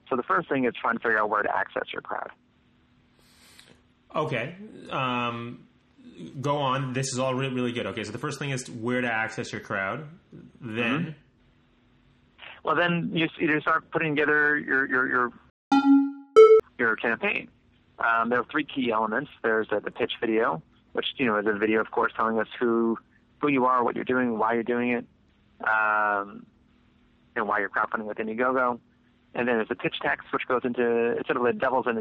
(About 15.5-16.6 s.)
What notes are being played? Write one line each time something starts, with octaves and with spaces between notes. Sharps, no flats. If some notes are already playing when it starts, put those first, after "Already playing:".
C#4
A4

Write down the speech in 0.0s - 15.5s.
So the first thing is trying to figure out where to access your crowd. Okay. Um, go on. This is all really, really good. Okay, so the first thing is where to access your crowd. Then. Mm-hmm. Well, then you, you start putting together your your your,